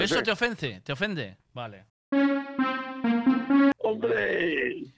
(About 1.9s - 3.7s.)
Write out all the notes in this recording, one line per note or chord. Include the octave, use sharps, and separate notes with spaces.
C#4
C4
A#3
C4
C#4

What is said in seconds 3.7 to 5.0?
Hombre.